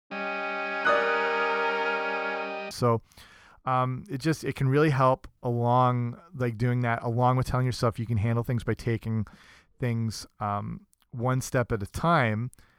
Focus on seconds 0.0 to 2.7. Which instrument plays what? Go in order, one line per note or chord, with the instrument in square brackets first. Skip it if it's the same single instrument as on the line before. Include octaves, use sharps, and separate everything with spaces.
[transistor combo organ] G3 D#5 [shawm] C#4
[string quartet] A#4 F6 [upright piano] D5 D#6 F#6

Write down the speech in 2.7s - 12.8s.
So um, it just it can really help along like doing that along with telling yourself you can handle things by taking things um, one step at a time